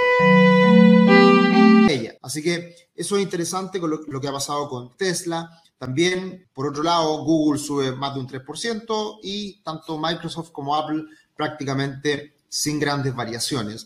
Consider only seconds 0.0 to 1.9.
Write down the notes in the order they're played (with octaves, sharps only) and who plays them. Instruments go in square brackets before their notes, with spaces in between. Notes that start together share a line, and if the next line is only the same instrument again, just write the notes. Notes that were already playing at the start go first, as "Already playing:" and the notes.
Already playing: [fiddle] B4
[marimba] D#3 F#3
F#3 A3
[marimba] G3 B3 [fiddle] G4
[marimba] A3 C4 [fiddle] G4